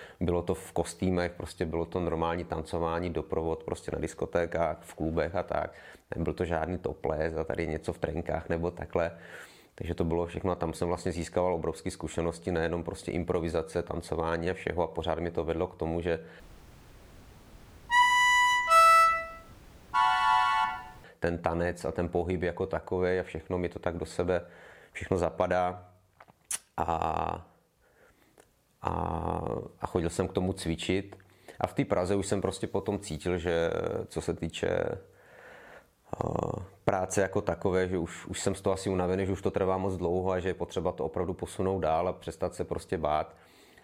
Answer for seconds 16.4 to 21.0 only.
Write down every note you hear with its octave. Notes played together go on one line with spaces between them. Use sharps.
B5
E5
F#5 A5 B5 C#6 F6